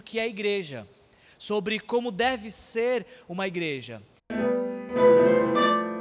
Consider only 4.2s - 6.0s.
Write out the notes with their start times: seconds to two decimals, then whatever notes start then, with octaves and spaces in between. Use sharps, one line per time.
4.30 A3
4.37 G3 B3
4.89 B3
4.96 F3 A3 B4
5.06 E3 G3
5.16 F3 A3
5.25 E3 G3 C5
5.40 E3 G3
5.55 F3 A3 D5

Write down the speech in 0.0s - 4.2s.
que é a igreja, sobre como deve ser uma igreja.